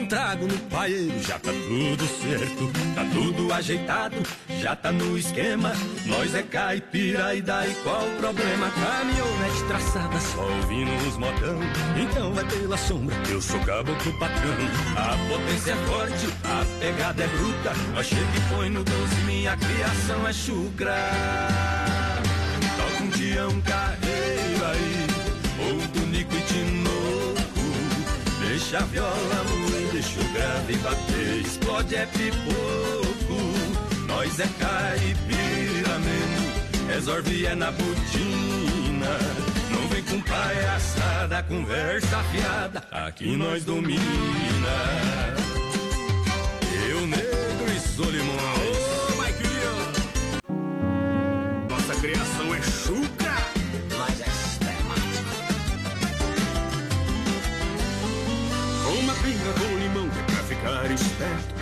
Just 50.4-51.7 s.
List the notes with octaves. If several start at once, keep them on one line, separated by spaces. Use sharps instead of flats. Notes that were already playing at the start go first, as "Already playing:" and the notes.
D#3 F#3 C#4
F#2 A2
G#2
A2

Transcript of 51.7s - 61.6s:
nossa criação é chucra. Pinga com limão é pra ficar esperto.